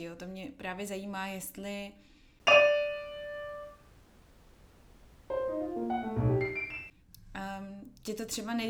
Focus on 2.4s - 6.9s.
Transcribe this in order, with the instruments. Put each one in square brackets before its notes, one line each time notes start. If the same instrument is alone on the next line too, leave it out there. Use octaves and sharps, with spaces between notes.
[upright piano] D5 D#7 F7
[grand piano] C5
D#4
F4
A#3
F#5
A3
B1
G4
C7
D7
E7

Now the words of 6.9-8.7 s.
um, tě to třeba